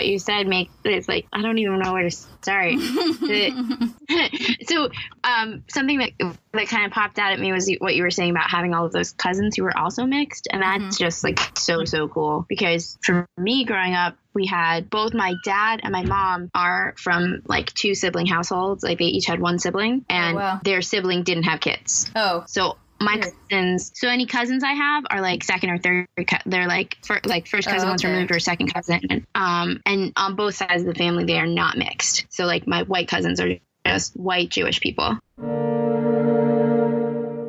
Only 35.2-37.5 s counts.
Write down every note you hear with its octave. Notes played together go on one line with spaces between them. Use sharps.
D3 A#3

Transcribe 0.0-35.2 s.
you said makes it's like I don't even know where to start. So, um, something that that kind of popped out at me was what you were saying about having all of those cousins who were also mixed, and that's just like so so cool because for me growing up. We had both my dad and my mom are from like two sibling households. Like they each had one sibling, and wow. their sibling didn't have kids. Oh, So my cousins, so any cousins I have are like second or third. They're like for like first cousin Oh, once removed or second cousin. Um, and on both sides of the family, they are not mixed. So like my white cousins are just white Jewish people,